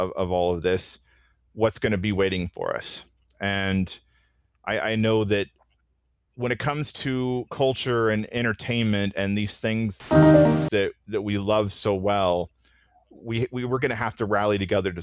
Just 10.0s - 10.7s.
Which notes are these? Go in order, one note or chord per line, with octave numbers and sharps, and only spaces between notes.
F2 C3 D#3 D#4
D#4
D4
A#3